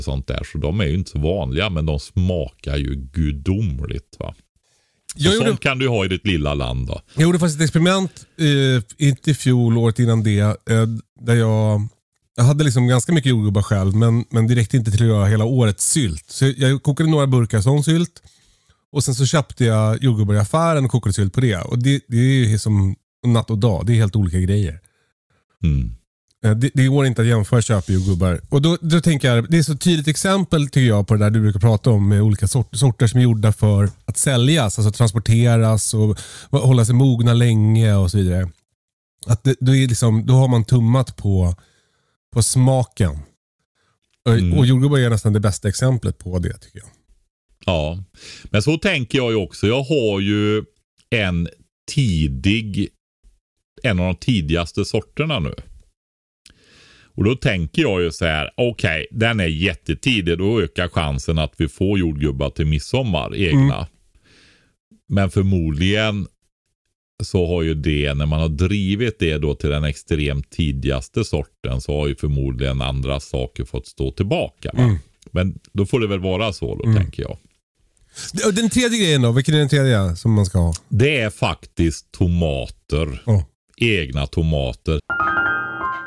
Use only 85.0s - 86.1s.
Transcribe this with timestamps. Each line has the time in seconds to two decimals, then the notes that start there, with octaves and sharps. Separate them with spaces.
85.10 F6
85.20 D#6
85.27 G6
85.37 F6
85.46 G6
85.81 C6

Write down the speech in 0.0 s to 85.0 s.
sånt där. Så de är ju inte så vanliga men de smakar ju gudomligt. Va? Jag och gjorde, sånt kan du ha i ditt lilla land då. jag gjorde faktiskt ett experiment, eh, inte i fjol, året innan det, eh, där jag jag hade liksom ganska mycket jordgubbar själv, men, men det räckte inte till att göra hela årets sylt. Så jag kokade några burkar sån sylt. Och sen så köpte jag jordgubbar i affären och kokade sylt på det. Och det, det är ju som och natt och dag. Det är helt olika grejer. Mm. Eh, Det, det går inte att jämföra köpjordgubbar. Och då, då tänker jag, det är så tydligt exempel tycker jag på det där du brukar prata om med olika sort, sorter som är gjorda för att säljas, alltså transporteras och hålla sig mogna länge och så vidare. Att det, då, är liksom, då har man tummat på, på smaken. Och, Mm. och jordgubbar är nästan det bästa exemplet på det tycker jag. Ja, men så tänker jag ju också. Jag har ju en tidig, en av de tidigaste sorterna nu. Och då tänker jag ju så här, okej, den är jättetidig. Då ökar chansen att vi får jordgubbar till midsommar, egna. Men förmodligen så har ju det, när man har drivit det då till den extremt tidigaste sorten, så har ju förmodligen andra saker fått stå tillbaka. Mm. Men då får det väl vara så då, tänker jag. Den tredje grejen då, vilken är den tredje som man ska ha? Det är faktiskt tomater. Ja. Egna tomater.